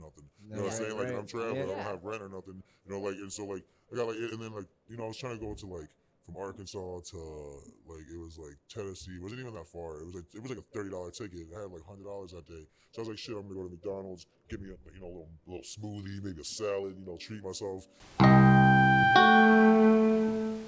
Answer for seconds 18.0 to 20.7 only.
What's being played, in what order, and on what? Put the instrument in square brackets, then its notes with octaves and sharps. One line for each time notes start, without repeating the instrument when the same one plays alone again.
[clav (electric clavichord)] C2 D#5 [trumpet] G5
[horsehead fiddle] A3 [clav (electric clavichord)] F#4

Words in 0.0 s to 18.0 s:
nothing. You know what I'm Right, saying? Like. I'm traveling, I don't have rent or nothing. You know, like and so like I got like and then like you know I was trying to go to like from Arkansas to like it was like Tennessee. It wasn't even that far. It was like it was like a thirty dollar ticket. I had like hundred dollars that day. So I was like, shit, I'm gonna go to McDonald's, give me a you know a little, little smoothie, maybe a salad, you know, treat myself.